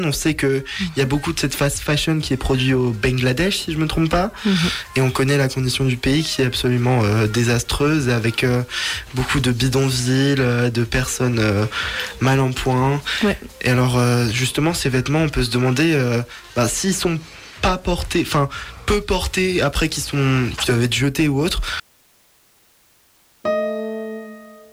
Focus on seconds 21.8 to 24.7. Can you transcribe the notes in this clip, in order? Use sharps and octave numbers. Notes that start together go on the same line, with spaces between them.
A3 D#5